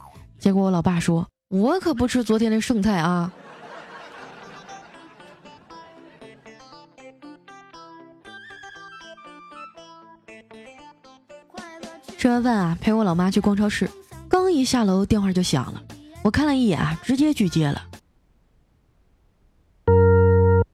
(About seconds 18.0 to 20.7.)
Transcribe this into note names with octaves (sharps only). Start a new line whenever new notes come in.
F#2 A#4